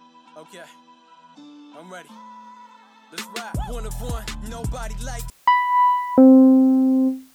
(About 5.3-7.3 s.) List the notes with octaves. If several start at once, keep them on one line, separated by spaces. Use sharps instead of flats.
B5
C4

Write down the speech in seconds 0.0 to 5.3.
Okay. I'm ready. Let's. One of one, nobody like